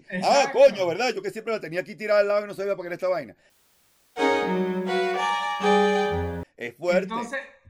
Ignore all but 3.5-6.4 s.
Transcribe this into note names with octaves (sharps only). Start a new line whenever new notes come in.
C#4 D#4 G#4 A#4 F#5
F#3 G3
F#4 B4 F5
D5 G#5 A#5
G3 G#4 D5 G5
F2